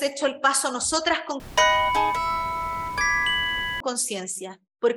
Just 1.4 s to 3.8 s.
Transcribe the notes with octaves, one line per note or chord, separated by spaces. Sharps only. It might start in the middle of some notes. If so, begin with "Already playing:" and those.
D#5 G5 B5 F#6 C#7
D#4 G#4 A5
E5
D6 G#6 B6
F#7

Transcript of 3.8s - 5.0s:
conciencia. ¿Por